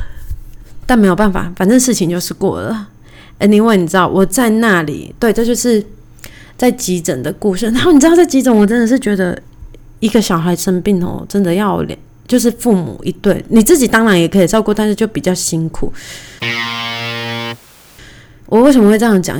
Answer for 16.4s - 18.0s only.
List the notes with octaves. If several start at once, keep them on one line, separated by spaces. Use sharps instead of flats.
A#2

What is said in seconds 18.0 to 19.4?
我为什么会这样讲？